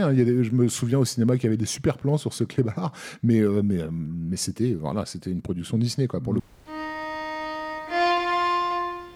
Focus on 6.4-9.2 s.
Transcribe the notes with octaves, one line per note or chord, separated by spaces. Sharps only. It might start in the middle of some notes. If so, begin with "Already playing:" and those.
D#4
F4
F4